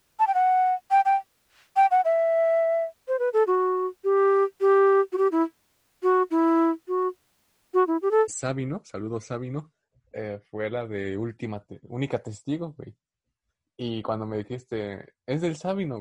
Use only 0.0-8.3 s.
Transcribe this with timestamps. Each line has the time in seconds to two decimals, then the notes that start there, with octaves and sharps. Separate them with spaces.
0.20 A5
0.27 G5
0.35 F#5
0.91 G5
1.05 G5
1.76 G5
1.91 F#5
2.05 E5
3.08 C5
3.19 B4
3.33 A4
3.47 F#4
4.04 G4
4.61 G4
5.13 F#4
5.18 G4
5.32 E4
6.03 F#4
6.31 E4
6.88 F#4
7.74 F#4
7.87 E4
8.02 G4
8.11 A4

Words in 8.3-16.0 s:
Sabino, saludos Sabino, eh, fue la de Última, Única Testigo, güey. Y cuando me dijiste, es del Sabino,